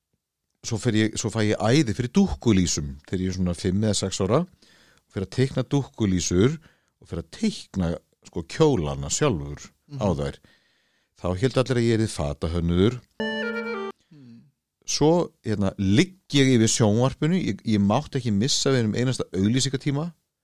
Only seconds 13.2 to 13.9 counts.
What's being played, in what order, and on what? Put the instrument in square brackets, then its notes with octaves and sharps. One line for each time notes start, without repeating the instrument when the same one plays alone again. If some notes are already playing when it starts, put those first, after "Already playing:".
Already playing: [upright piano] A3 [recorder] D5
[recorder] A#4
A#4
A#4
G4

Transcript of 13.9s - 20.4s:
mm, svo hérna, ligg ég yfir sjónvarpinu. Ég, ég mátt ekki missa við um einasta auglýsingatíma.